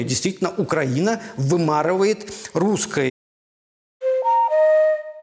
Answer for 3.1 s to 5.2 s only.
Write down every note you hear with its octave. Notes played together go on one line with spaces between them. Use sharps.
C5
A#5
D#5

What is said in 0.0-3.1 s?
Действительно, Украина вымарывает русское